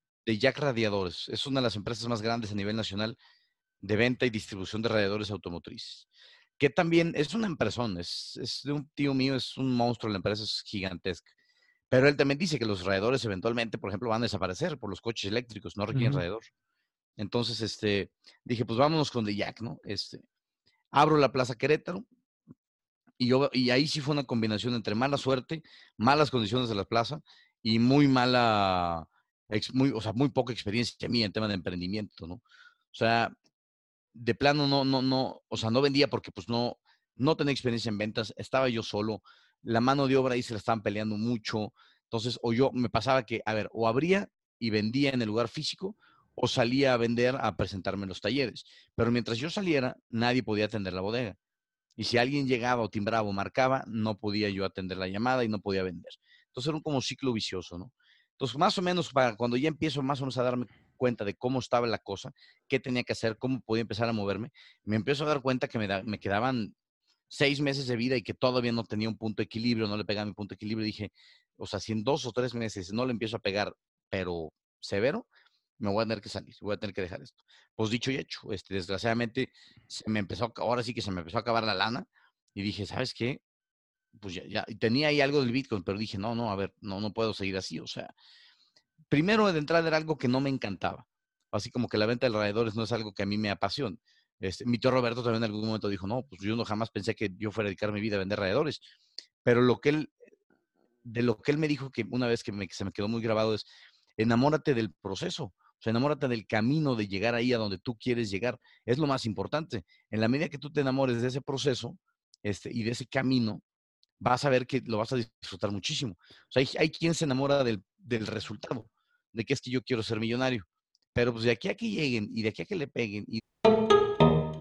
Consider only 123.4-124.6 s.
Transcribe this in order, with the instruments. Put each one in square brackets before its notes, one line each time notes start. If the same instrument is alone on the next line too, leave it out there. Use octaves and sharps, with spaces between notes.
[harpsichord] A3
G#4
D#2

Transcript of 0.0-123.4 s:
de Jack Radiadores. Es una de las empresas más grandes a nivel nacional de venta y distribución de radiadores automotrices. Que también es una empresa, es, es de un tío mío, es un monstruo, la empresa es gigantesca. Pero él también dice que los radiadores eventualmente, por ejemplo, van a desaparecer por los coches eléctricos, no requieren radiador. Entonces, este, dije, pues vámonos con The Jack, ¿no? Este, abro la Plaza Querétaro y, yo, y ahí sí fue una combinación entre mala suerte, malas condiciones de la plaza y muy mala, muy, o sea, muy poca experiencia mía en tema de emprendimiento, ¿no? O sea, de plano no, no, no, o sea, no vendía porque pues no, no tenía experiencia en ventas, estaba yo solo, la mano de obra ahí se la estaban peleando mucho. Entonces, o yo me pasaba que, a ver, o abría y vendía en el lugar físico, o salía a vender, a presentarme en los talleres. Pero mientras yo saliera, nadie podía atender la bodega. Y si alguien llegaba o timbraba o marcaba, no podía yo atender la llamada y no podía vender. Entonces era un como ciclo vicioso, ¿no? Entonces, más o menos, para cuando ya empiezo más o menos a darme cuenta de cómo estaba la cosa, qué tenía que hacer, cómo podía empezar a moverme, me empiezo a dar cuenta que me, me quedaban seis meses de vida y que todavía no tenía un punto de equilibrio, no le pegaba mi punto de equilibrio. Dije, o sea, si en dos o tres meses no le empiezo a pegar, pero severo, me voy a tener que salir, voy a tener que dejar esto. Pues dicho y hecho, este, desgraciadamente se me empezó, ahora sí que se me empezó a acabar la lana y dije, ¿sabes qué? Pues ya, ya tenía ahí algo del Bitcoin, pero dije, no, no, a ver, no, no puedo seguir así. O sea, primero de entrada era algo que no me encantaba. Así como que la venta de radiadores no es algo que a mí me apasiona. Este, mi tío Roberto también en algún momento dijo, no, pues yo no jamás pensé que yo fuera a dedicar mi vida a vender radiadores. Pero lo que él, de lo que él me dijo que una vez que se me quedó muy grabado es, enamórate del proceso. O sea, enamórate del camino de llegar ahí a donde tú quieres llegar. Es lo más importante. En la medida que tú te enamores de ese proceso este, y de ese camino, vas a ver que lo vas a disfrutar muchísimo. O sea, hay, hay quien se enamora del, del, resultado, de que es que yo quiero ser millonario. Pero pues de aquí a que lleguen, y de aquí a que le peguen, y